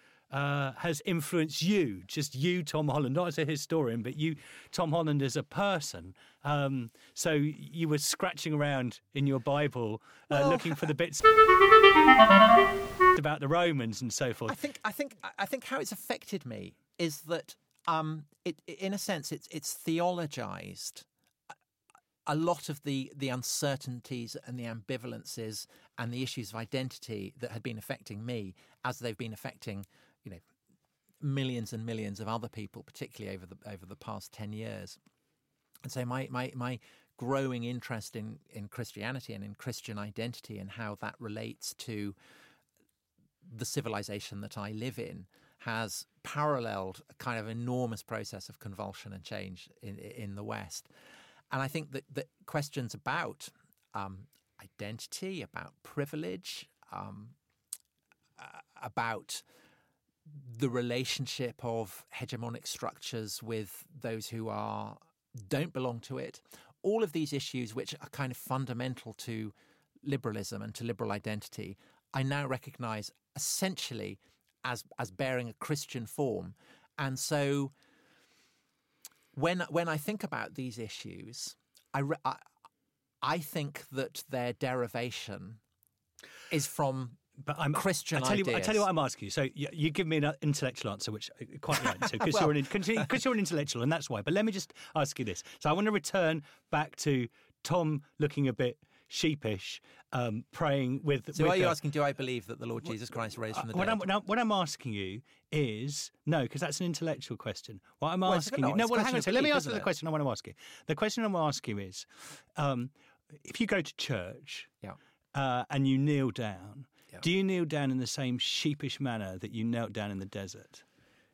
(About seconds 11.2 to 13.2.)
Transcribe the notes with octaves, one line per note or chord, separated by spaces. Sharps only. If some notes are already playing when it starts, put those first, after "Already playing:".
A4
A4
F#4
G4
A4
G4
D#4
C4
A3
G3
A3
A#3
G4
F#4